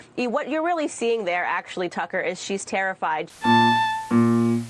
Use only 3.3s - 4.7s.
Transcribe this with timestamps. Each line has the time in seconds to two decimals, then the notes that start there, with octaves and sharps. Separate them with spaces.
3.44 A#2 A5
4.11 A#2